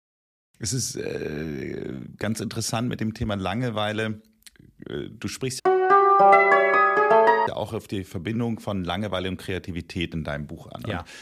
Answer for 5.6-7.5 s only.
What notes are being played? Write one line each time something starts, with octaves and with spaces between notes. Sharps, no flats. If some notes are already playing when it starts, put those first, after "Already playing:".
F#4
G4
G3
E5
C#5
D#6
G#4
A3
A#5